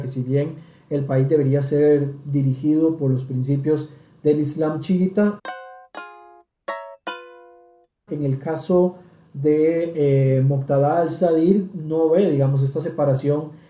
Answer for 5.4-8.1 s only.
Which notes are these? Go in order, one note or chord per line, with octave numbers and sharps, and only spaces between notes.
C5 F#5
F4 G#4
C#5 E5 A#5
F4 B4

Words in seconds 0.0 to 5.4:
Que si bien el país debería ser dirigido por los principios del Islam chiita.